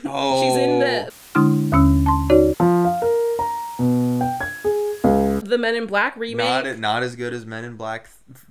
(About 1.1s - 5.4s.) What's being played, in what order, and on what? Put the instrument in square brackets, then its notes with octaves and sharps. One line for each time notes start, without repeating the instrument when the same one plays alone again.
[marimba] D3 G#3 D4 E4 C6 F6
D#2 D3 C#4 E6
A5 C6
D#4 F#4 C#5 D5
[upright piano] F3
F5
A#4
A#5
B2
G5
G#6
G#4
C#2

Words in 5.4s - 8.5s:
the the Men in Black remake. Not not as good as Men in Black